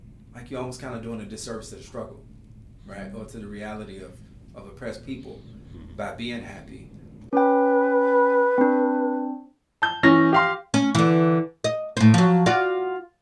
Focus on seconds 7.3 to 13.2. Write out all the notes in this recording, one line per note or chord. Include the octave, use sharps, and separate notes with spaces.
C#4 B4 G5
C4 D4
A5 G6
E3 C#4 A#6
G4 F5 C6
C#4
D3 E3
D#5
A2 C5
F3 F#3
F4 F#4 D5